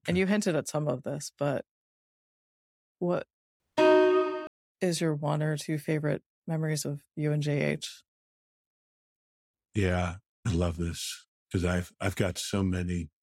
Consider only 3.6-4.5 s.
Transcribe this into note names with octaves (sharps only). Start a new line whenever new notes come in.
D#4 F#4